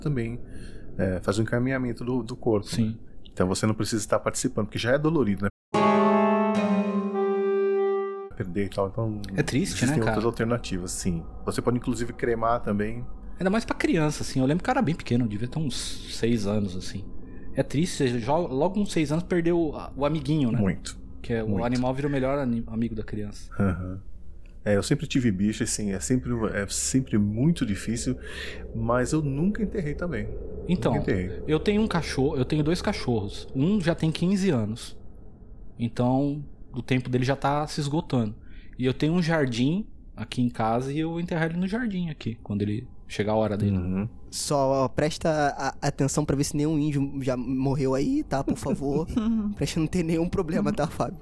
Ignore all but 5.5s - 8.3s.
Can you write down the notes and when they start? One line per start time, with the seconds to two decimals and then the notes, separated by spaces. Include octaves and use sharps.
5.74 G#3 A3 G4 G#4 C#5
6.55 G3 C5 D#5
7.15 G4